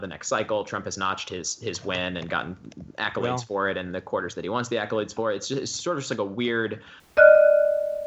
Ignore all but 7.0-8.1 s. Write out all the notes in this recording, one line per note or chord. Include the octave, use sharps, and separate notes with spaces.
D5 D#5 F6 F#6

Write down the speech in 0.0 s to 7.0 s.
the next cycle. Trump has notched his his win and gotten accolades well, for it, and the quarters that he wants the accolades for. It's just it's sort of just like a weird.